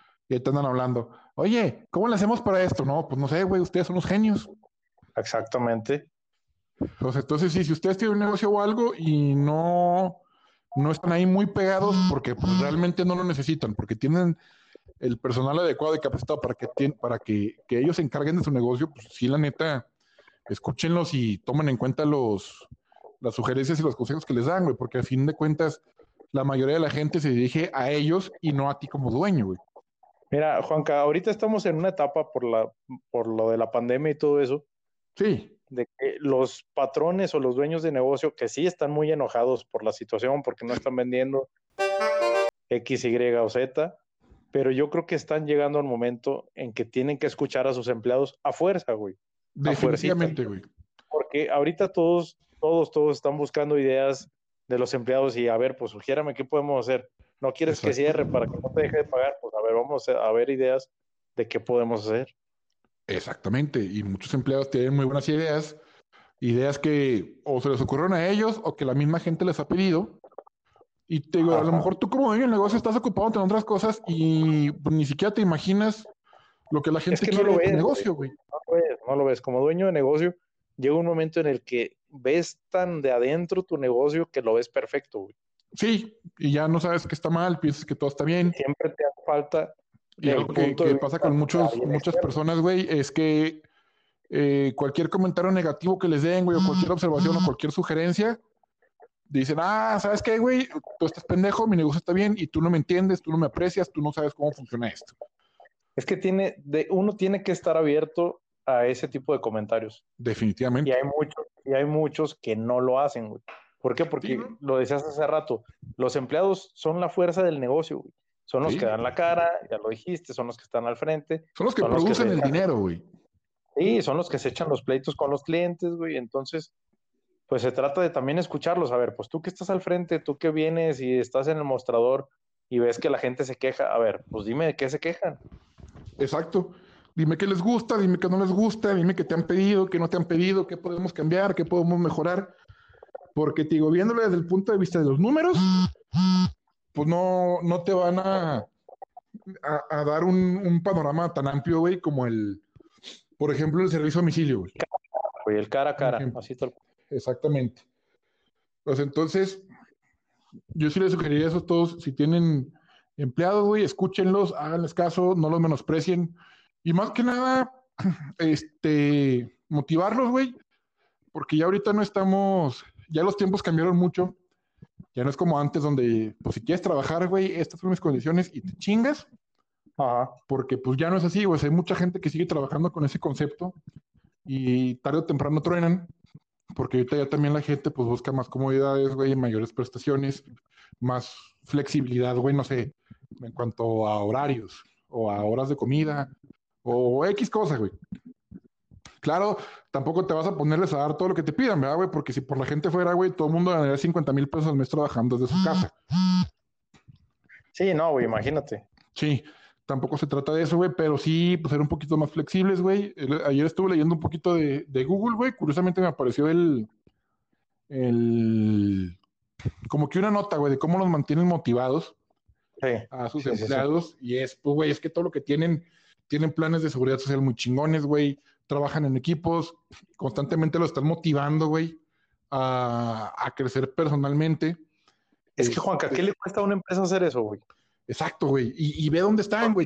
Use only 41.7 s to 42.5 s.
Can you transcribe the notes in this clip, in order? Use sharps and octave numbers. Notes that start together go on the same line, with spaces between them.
G4 D5
A3
F4 A#4
G4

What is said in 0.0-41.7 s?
Y ahí te andan hablando, oye, ¿cómo le hacemos para esto? No, pues no sé, güey, ustedes son los genios. Exactamente. Pues entonces, sí, si ustedes tienen un negocio o algo y no, no están ahí muy pegados porque pues, realmente no lo necesitan, porque tienen el personal adecuado y capacitado para que, para que, que ellos se encarguen de su negocio, pues sí, la neta, escúchenlos y tomen en cuenta los, las sugerencias y los consejos que les dan, güey, porque a fin de cuentas la mayoría de la gente se dirige a ellos y no a ti como dueño, güey. Mira, Juanca, ahorita estamos en una etapa por la por lo de la pandemia y todo eso. Sí. De que los patrones o los dueños de negocio que sí están muy enojados por la situación porque no están vendiendo